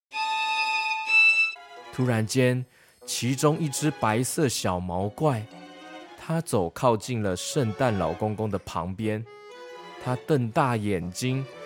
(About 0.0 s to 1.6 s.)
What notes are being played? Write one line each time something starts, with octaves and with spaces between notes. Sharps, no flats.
A5 D#6
E6